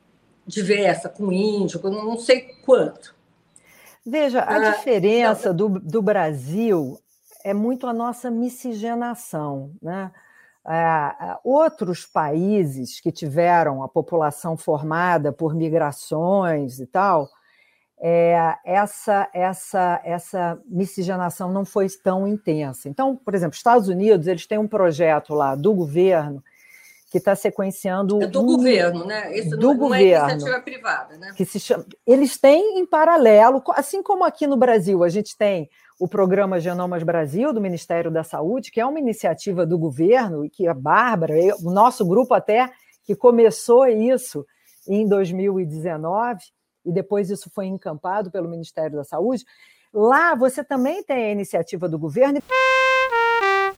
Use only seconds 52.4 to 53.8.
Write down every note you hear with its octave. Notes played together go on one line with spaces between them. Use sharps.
C5
A#4
G4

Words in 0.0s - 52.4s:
diversa com índio, com não sei quanto. Veja, a ah, diferença do, do Brasil é muito a nossa miscigenação. Né? É, outros países que tiveram a população formada por migrações e tal, é, essa, essa, essa miscigenação não foi tão intensa. Então, por exemplo, Estados Unidos eles têm um projeto lá do governo que está sequenciando. É do um, governo, né? Isso do não, governo, não é iniciativa privada, né? Que se chama, eles têm em paralelo, assim como aqui no Brasil, a gente tem o programa Genomas Brasil, do Ministério da Saúde, que é uma iniciativa do governo, e que a Bárbara, o nosso grupo até, que começou isso em 2019, e depois isso foi encampado pelo Ministério da Saúde. Lá você também tem a iniciativa do governo e